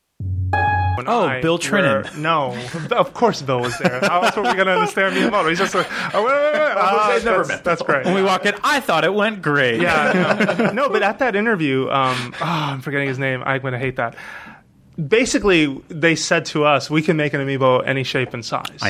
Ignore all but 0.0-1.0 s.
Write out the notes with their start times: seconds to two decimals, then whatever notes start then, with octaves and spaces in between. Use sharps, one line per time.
0.20 F#2
0.53 G#5
0.67 F#2